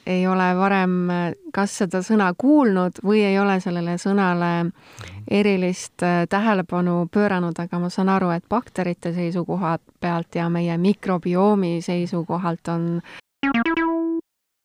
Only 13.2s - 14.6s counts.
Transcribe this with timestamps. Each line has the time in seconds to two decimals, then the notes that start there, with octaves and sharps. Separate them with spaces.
13.43 C#4
13.54 A#3
13.65 E4
13.77 E4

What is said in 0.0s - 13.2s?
ei ole varem äh, kas seda sõna kuulnud või ei ole sellele sõnale erilist äh, tähelepanu pööranud, aga ma saan aru, et bakterite seisukoha pealt ja meie mikrobiomi seisukohalt on